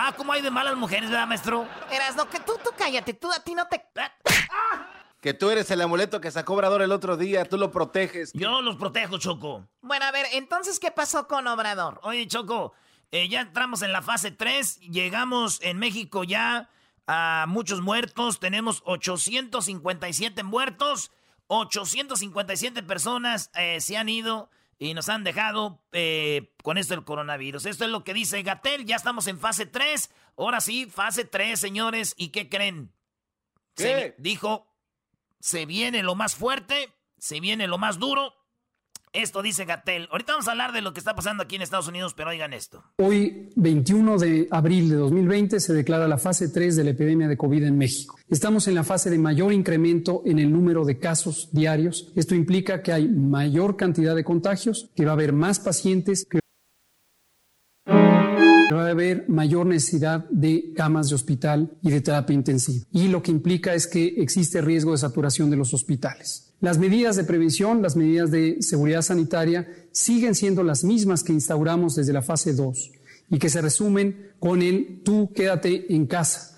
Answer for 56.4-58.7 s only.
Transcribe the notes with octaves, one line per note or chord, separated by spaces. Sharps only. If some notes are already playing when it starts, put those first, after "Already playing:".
F3 G3 G#3 D#4
E4 G#5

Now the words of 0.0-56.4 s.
Ah, ¿cómo hay de malas mujeres, verdad, maestro? Erasno, que tú, tú cállate, tú a ti no te... Que tú eres el amuleto que sacó Obrador el otro día, tú lo proteges. Yo los protejo, Choco. Bueno, a ver, entonces, ¿qué pasó con Obrador? Oye, Choco, eh, ya entramos en la fase 3, llegamos en México ya a muchos muertos, tenemos 857 muertos, 857 personas eh, se han ido y nos han dejado eh, con esto del coronavirus. Esto es lo que dice Gatel, ya estamos en fase 3, ahora sí, fase 3, señores, ¿y qué creen? ¿Qué? Se- dijo, se viene lo más fuerte, se viene lo más duro. Esto dice Gatel. Ahorita vamos a hablar de lo que está pasando aquí en Estados Unidos, pero oigan esto. Hoy, 21 de abril de 2020, se declara la fase 3 de la epidemia de COVID en México. Estamos en la fase de mayor incremento en el número de casos diarios. Esto implica que hay mayor cantidad de contagios, que va a haber más pacientes, que